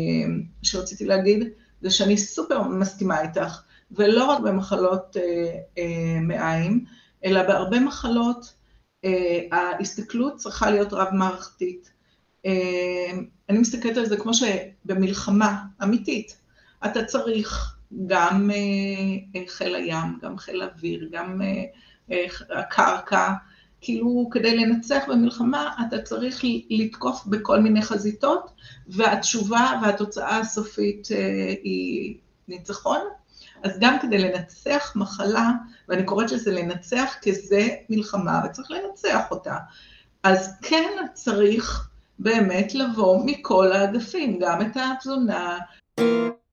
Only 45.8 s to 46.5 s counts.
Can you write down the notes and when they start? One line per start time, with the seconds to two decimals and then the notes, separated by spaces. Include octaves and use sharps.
45.98 E3 A#3 F4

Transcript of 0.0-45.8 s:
שרציתי להגיד, זה שאני סופר מסכימה איתך, ולא רק במחלות מעיים, אלא בהרבה מחלות ההסתכלות צריכה להיות רב-מערכתית. אני מסתכלת על זה כמו שבמלחמה אמיתית, אתה צריך גם חיל הים, גם חיל האוויר, גם הקרקע, כאילו כדי לנצח במלחמה אתה צריך לתקוף בכל מיני חזיתות, והתשובה והתוצאה הסופית היא ניצחון. אז גם כדי לנצח מחלה, ואני קוראת לזה לנצח כי זה מלחמה וצריך לנצח אותה, אז כן צריך באמת לבוא מכל האגפים, גם את התזונה,